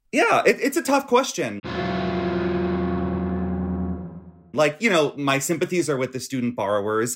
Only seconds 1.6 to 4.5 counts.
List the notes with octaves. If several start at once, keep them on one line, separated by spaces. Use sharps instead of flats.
E2 F3 F#3 F4 E5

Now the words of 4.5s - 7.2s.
Like, you know, my sympathies are with the student borrowers.